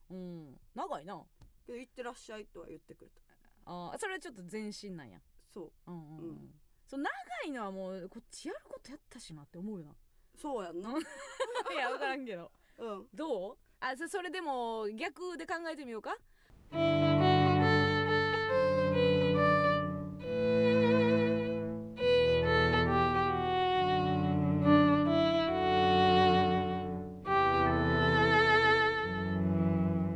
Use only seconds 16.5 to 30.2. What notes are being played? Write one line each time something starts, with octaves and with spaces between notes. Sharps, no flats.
G2 D3 E4
F#4
A4
A4
F#2 D3 C5
B4
D5
A2 E3 B4
E2 B2 B4
A4
G4
F#4
F#2 D3
D4
E4
F#2 D3 F#4
E2 C3 E3 G4
A4
F#2 E3